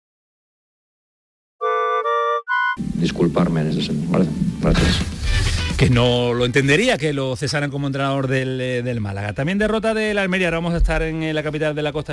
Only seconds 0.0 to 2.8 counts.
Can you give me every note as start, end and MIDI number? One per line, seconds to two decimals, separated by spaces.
1.61 2.00 69
1.61 2.00 71
1.61 2.00 77
1.61 2.00 86
2.03 2.36 70
2.03 2.36 74
2.03 2.36 86
2.48 2.71 83
2.48 2.71 84
2.48 2.71 90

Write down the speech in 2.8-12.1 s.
disculparme en ese sentido. Gracias. que no lo entendería que lo cesaran como entrenador del, eh, del Málaga. También derrota del Almería, ahora vamos a estar en eh, la capital de la Costa